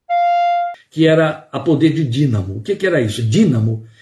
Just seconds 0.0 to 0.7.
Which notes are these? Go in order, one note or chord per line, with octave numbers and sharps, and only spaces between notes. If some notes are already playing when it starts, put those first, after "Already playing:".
F5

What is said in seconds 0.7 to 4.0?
que era a poder de dínamo. O que, que era isso? Dínamo